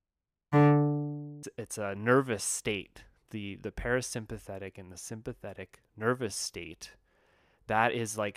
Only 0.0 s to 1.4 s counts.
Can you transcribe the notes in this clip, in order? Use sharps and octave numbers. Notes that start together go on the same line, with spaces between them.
D3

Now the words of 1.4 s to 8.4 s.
it's a nervous state. The the parasympathetic and the sympathetic nervous state that is like